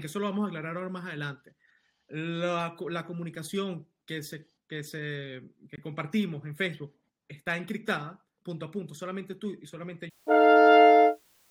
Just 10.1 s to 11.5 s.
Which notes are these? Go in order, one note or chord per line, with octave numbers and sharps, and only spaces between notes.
D#4 A4 F5